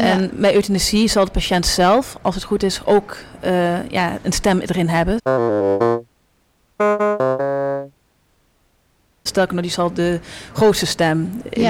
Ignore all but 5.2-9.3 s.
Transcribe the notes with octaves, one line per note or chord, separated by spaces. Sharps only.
C3
A#2
G#2
G2
A#2
G#3
G#3
C3
C#3